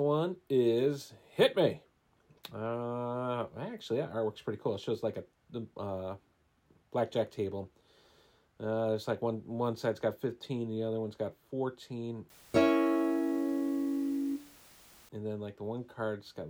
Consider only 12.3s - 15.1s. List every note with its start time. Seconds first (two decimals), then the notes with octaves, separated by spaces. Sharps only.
12.54 C#4 E4 A#4 C#5